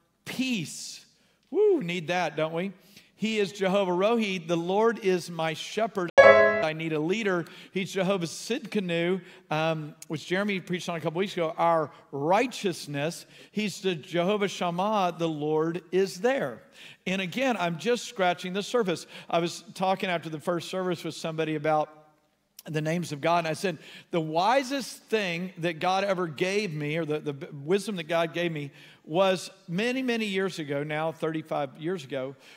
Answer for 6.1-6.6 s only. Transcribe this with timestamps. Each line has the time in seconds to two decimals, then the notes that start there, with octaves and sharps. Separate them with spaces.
6.18 C#5
6.23 G#3 E5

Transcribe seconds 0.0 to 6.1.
peace. Woo, need that, don't we? He is Jehovah Rohi. The Lord is my shepherd.